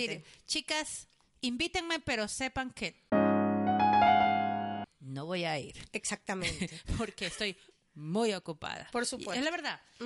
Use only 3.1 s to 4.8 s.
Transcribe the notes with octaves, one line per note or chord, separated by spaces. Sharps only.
G#2 F3 G#3 C#4 D#5
F#5
G#5
G#5
F5
F#5
F5